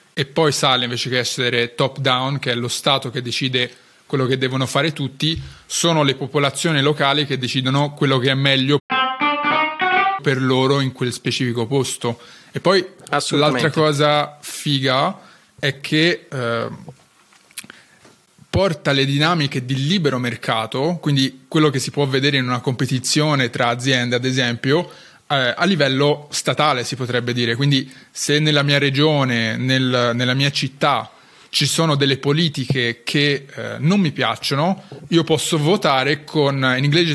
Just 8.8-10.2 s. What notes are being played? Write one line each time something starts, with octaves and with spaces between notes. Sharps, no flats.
C4
D4
D4
D#4
F#4
F#4
G4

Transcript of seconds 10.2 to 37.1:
per loro in quel specifico posto. E poi l'altra cosa figa è che eh, porta le dinamiche di libero mercato, quindi quello che si può vedere in una competizione tra aziende, ad esempio, eh, a livello statale si potrebbe dire. Quindi se nella mia regione, nel, nella mia città, ci sono delle politiche che eh, non mi piacciono, io posso votare con, in inglese